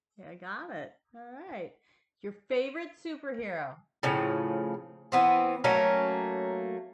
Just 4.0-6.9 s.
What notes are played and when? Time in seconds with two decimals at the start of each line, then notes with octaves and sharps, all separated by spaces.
4.03 A2 C#3 F3
5.12 E3 B3 C4
5.64 F#3 A3 A#3 C#4